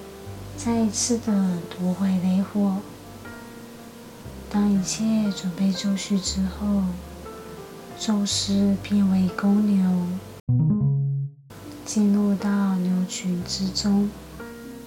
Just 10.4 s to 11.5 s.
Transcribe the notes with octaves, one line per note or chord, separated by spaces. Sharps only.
B2
D#3
G#3
C#3